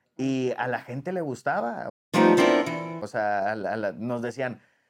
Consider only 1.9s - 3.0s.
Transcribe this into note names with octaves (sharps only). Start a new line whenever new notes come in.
D3 F3 G3 A3 B3 D#4
B3 C4 D4 E4 A#4
E3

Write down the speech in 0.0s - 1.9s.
y a la gente le gustaba.